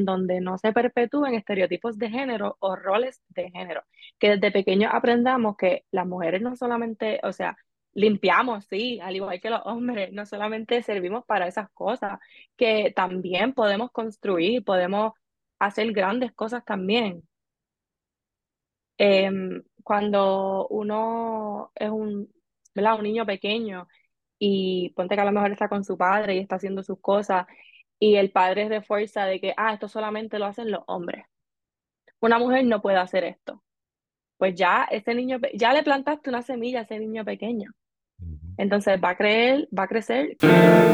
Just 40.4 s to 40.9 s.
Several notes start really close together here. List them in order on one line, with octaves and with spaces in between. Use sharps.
D#3 F3 A3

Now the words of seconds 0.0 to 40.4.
donde no se perpetúen estereotipos de género o roles de género, que desde pequeños aprendamos que las mujeres no solamente, o sea, limpiamos, sí, al igual que los hombres, no solamente servimos para esas cosas, que también podemos construir, podemos hacer grandes cosas también. Em, cuando uno es un, ¿verdad? Un niño pequeño y ponte que a lo mejor está con su padre y está haciendo sus cosas y el padre refuerza de que, ah, esto solamente lo hacen los hombres. Una mujer no puede hacer esto. Pues ya ese niño, ya le plantaste una semilla a ese niño pequeño. Entonces va a creer, va a crecer